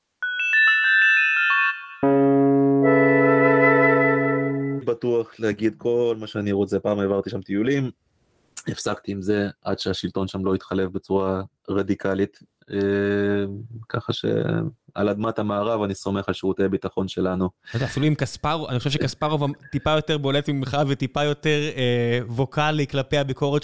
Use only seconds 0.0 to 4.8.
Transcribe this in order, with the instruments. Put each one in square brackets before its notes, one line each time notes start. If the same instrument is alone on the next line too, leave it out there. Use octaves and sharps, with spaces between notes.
[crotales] F#6
E7
A6
E6
G6
E7
D#7
F6
C#6
[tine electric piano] C#3
[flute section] A4 B4 E5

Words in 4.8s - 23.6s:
בטוח להגיד כל מה שאני רוצה. פעם העברתי שם טיולים, הפסקתי עם זה עד שהשלטון שם לא התחלף בצורה רדיקלית אה, ככה שעל אדמת המערב אני סומך על שירותי ביטחון שלנו. אפילו עם קספרוב, אני חושב שקספרוב טיפה יותר בולט ממך וטיפה יותר אה, ווקאלי כלפי הביקורת